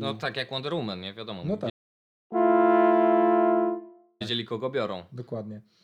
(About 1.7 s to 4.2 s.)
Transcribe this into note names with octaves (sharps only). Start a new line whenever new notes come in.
A3 E4 F4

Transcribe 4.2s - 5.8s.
wiedzieli kogo biorą. Dokładnie.